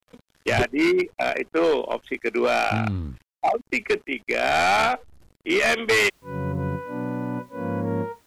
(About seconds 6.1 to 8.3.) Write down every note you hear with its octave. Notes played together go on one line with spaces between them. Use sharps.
F2 C#3 F#3 B4
B4
B2 F#3 B3 D4
G#2 F3 A#3 C#4 B4
A#4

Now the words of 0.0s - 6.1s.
Jadi eh, itu opsi kedua. Hmm. Opsi ketiga, IMB